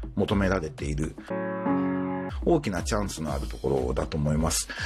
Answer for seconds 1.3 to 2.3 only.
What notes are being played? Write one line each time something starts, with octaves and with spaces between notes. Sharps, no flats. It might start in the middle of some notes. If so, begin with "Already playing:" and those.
Already playing: A2 F#3 C#4
F#2 C#3 F#3